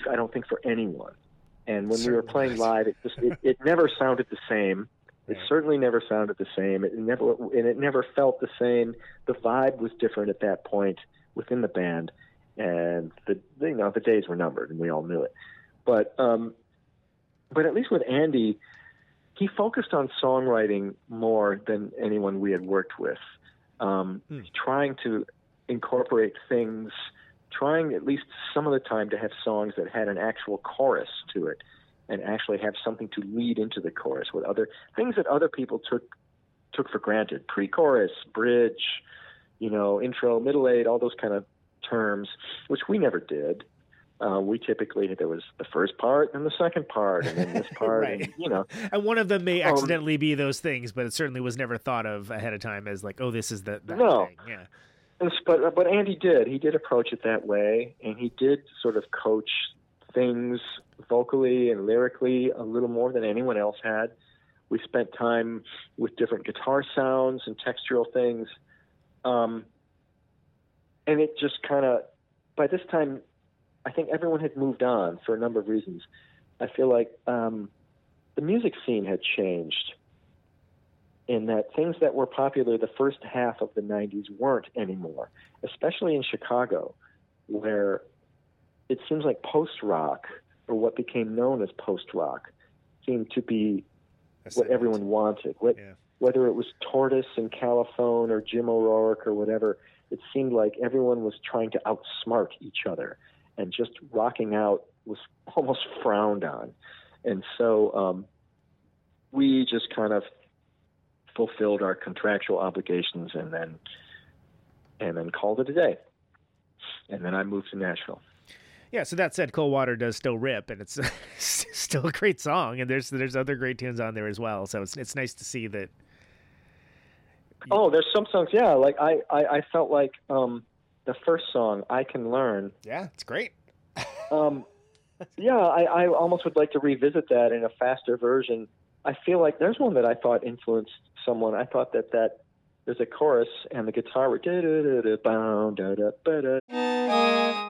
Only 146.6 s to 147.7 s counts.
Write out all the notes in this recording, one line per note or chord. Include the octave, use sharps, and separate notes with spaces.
B3 D#4 A5
G#3 A#3 D#5 G#5 D#6